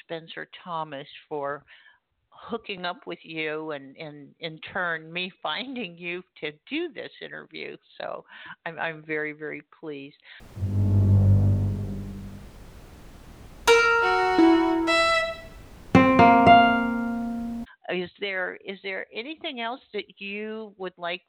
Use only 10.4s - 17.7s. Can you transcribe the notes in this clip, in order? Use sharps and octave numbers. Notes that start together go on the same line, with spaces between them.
G1 G#2
A#4 E6
F#4
E4
E5
C4
A#3
F5